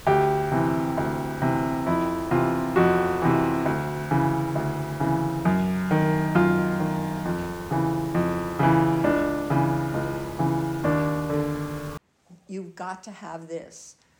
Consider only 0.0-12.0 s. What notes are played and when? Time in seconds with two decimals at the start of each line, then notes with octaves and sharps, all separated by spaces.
0.07 D2 G4
0.51 C3 E3
0.97 D2
1.42 C3 E3
1.86 F2 E4
2.31 C3 E3 F4
2.76 F2 F#4
3.22 C3 E3
3.66 D2
4.11 C#3 E3
4.55 D2
5.00 C#3 E3
5.45 F#2
5.91 D#3
6.35 F#2 F4
6.80 D#3
7.25 F2
7.71 C#3 E3
8.14 F2
8.59 C#3 E3
9.04 C#2 D4
9.50 C#3 E3
9.94 C#2
10.39 C#3 E3
10.84 D#2 D4
11.29 D3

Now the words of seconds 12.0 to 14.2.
you've got to have this